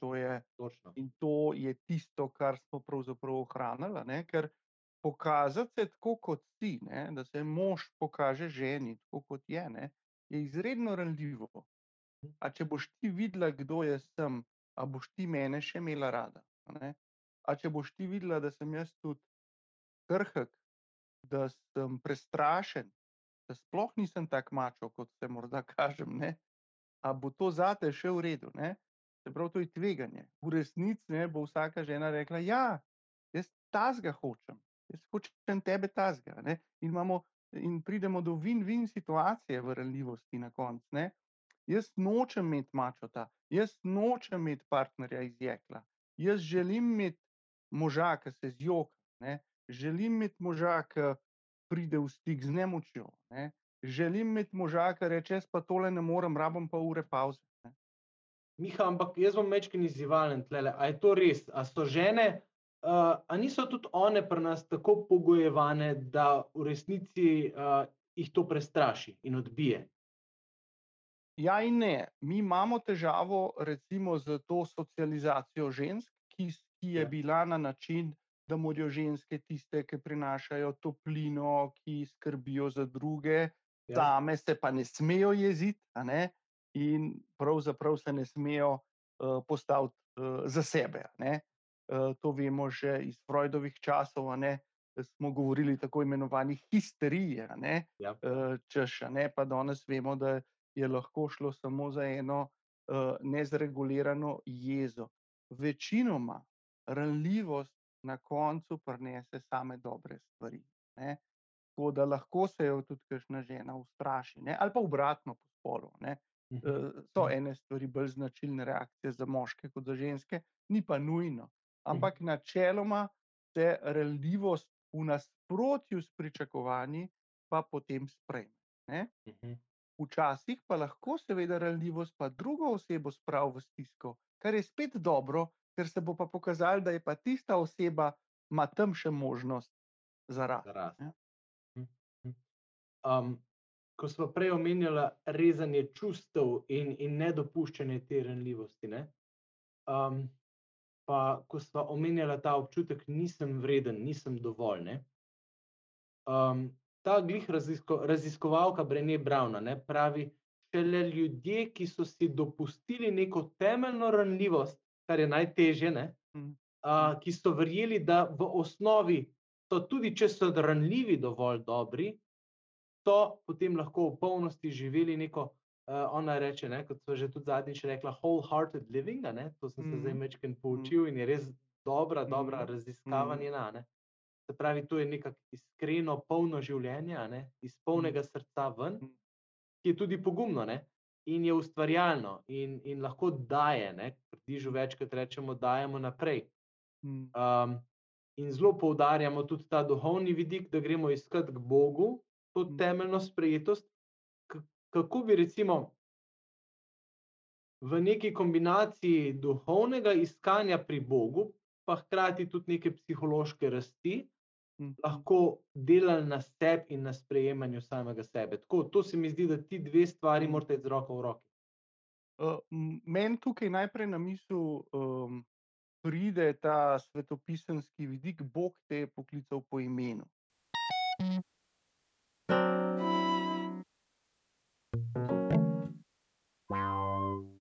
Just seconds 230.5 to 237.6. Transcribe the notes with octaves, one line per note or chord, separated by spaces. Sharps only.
A#5
F#5
F#3
F#3 C4 D4 A#4
E4 B5
A#2
B2
F#3 A#3 C#4
D3 E3 A3
G2 C6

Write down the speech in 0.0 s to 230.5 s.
To je, Točno. in to je tisto, kar smo pravzaprav ohranili. Ne? Ker pokazati se tako, kot si, ne? da se mož pokaže ženi, tako kot je, ne? je izredno ranljivo. A če boš ti videla, kdo jaz sem, a boš ti mene še imela rada. A če boš ti videla, da sem jaz tudi krhek, da sem prestrašen, da sploh nisem tako mačo, kot se morda kažem, ne? a bo to zate še v redu. Ne? Se pravi, to je tveganje. V resnici ne, bo vsaka žena rekla: Ja, jaz tazga hočem, jaz hočem tebe tazga. Ne? In, imamo, in pridemo do win-win situacije v ranljivosti na koncu. Jaz nočem imeti mačota, jaz nočem imeti partnerja iz jekla, jaz želim imeti moža, ki se zjoka, ne? želim imeti moža, ki pride v stik z nemočjo. Ne? Želim imeti moža, ki reče: Jaz pa tole ne morem, rabim pa ure pauze. Ne? Miha, ampak jaz bom večkrat izzivalen tle. A je to res? A so žene, uh, a niso tudi one pri nas tako pogojevane, da v resnici uh, jih to prestraši in odbije? Ja, in ne. Mi imamo težavo, recimo, z to socializacijo žensk, ki, ki je ja. bila na način, da morajo ženske tiste, ki prinašajo toplino, ki skrbijo za druge, ja. same se pa ne smejo jeziti, in pravzaprav se ne smejo uh, postaviti uh, za sebe. Uh, to vemo že iz Freudovih časov. Smo govorili tako imenovani histeriji, ja. uh, češ, pa danes vemo, da je lahko šlo samo za eno uh, nezregulirano jezo. Večinoma ranljivost na koncu prinese same dobre stvari. Ne? Tako da lahko se jo tudi kakšna žena ustraši, ne? ali pa obratno po spolu. Ne? Uh, so ene stvari bolj značilne reakcije za moške kot za ženske, ni pa nujno. Ampak načeloma se ranljivost v nasprotju s pričakovanji pa potem sprejme. Ne? Včasih pa lahko seveda ranljivost pa drugo osebo spravi v stisko, kar je spet dobro, ker se bo pa pokazalo, da je pa tista oseba, ima tam še možnost za rast. Hm, hm. Um, ko smo prej omenjali rezanje čustev in, in nedopuščanje te ranljivosti, ne? um, pa ko smo omenjali ta občutek, nisem vreden, nisem dovolj. Um, ta glih razisko, raziskovalka Brené Brown pravi, šele ljudje, ki so si dopustili neko temeljno ranljivost, kar je najtežje, ne, mm. a, ki so verjeli, da v osnovi so tudi, če so ranljivi, dovolj dobri, so potem lahko v polnosti živeli neko. Uh, ona reče, ne, kot so že tudi zadnjič rekla, wholehearted living. Ne, to sem mm. se zdaj večkrat poučil in je res dobra, dobra mm. raziskava mm. njena. Ne. Se pravi, to je nekako iskreno, polno življenje, ne, iz polnega srca ven, mm. ki je tudi pogumno. Ne in je ustvarjalno, in, in lahko daje, kot dižu večkrat rečemo, dajemo naprej. Um, in zelo poudarjamo tudi ta duhovni vidik, da gremo iskati k Bogu, to temeljno sprejetost. Kako bi recimo v neki kombinaciji duhovnega iskanja pri Bogu, pa hkrati tudi neke psihološke rasti, Mhm. Lahko delali na sebi in na sprejemanju samega sebe. Tako, to se mi zdi, da ti dve stvari mhm. morate z roko v roki. Uh, Meni tukaj najprej na misel um, pride ta svetopisanski vidik, Bog te je poklical po imenu.